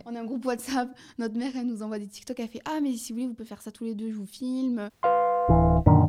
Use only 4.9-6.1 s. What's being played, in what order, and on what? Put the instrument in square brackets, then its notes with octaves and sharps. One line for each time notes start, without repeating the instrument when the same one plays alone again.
[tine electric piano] B4 F5 C6
[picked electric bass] D1 E3
[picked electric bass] F#2 A#2 D#3 [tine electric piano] D3 D4